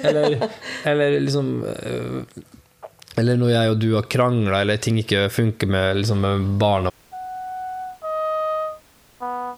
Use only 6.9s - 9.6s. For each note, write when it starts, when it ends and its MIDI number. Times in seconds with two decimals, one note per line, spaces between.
7.13 7.94 78
8.03 8.75 75
9.22 9.51 59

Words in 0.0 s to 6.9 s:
Eller, eller liksom øh, Eller når jeg og du har krangla, eller ting ikke funker med, liksom, med barna